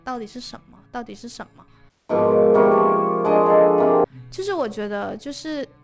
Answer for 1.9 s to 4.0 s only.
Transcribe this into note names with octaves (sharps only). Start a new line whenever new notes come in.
G#2 B2 F3 A#3
C3 G3 A#3 C#5
F3 F4
G#3 D4 D#5
G#4 A4
C3 A#3 C4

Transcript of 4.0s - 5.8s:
就是我觉得，就是